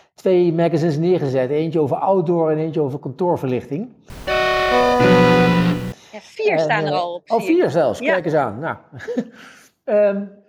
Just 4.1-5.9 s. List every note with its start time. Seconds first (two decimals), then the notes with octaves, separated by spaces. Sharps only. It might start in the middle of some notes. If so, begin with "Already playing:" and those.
4.28 F#4 D5 D#5
4.71 B3
5.00 B2 F3 F#3 D4 B4